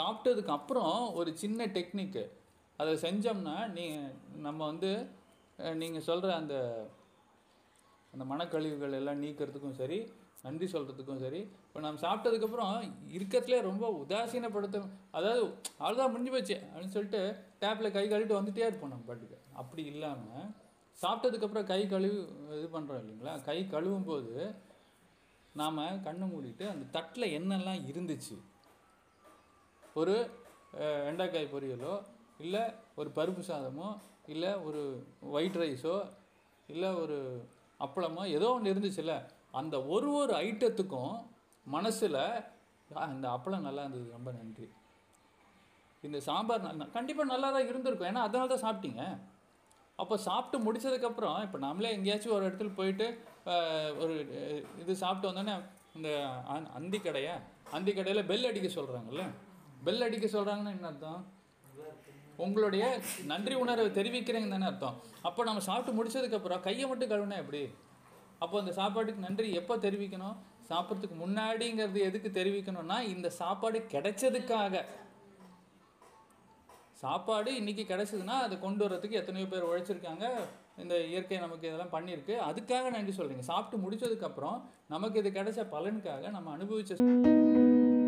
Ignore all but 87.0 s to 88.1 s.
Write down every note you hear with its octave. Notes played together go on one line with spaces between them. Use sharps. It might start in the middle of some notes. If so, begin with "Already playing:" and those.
Already playing: B3
D#4
B3